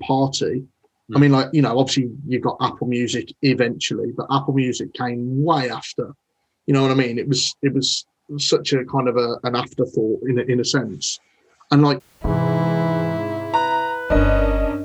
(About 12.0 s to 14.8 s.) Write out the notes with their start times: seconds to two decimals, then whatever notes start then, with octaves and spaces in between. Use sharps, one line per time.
12.24 G#2 C3 E3 E4
13.54 B4 A#5
14.10 D1 G1 C#4 D4 A#4 D#5